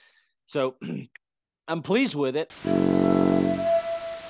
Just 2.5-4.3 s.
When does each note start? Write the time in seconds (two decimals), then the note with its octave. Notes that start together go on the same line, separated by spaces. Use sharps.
2.65 F#1 E5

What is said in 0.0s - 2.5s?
So I'm pleased with it.